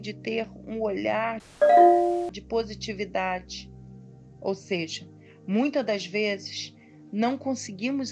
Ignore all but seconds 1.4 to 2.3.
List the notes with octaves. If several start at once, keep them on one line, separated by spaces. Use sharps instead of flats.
D5
F5
F4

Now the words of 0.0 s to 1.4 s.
de ter um olhar